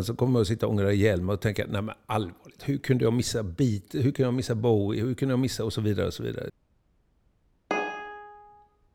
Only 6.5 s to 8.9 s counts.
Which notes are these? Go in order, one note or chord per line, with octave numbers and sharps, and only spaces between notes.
G#4